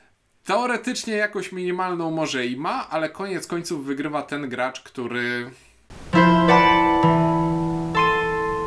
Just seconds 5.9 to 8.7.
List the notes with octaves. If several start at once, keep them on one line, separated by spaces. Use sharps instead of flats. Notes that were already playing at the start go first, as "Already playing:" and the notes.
F3 E4 C5
B4 D5 F#5 A5 B5
E3
A4 C6 D#7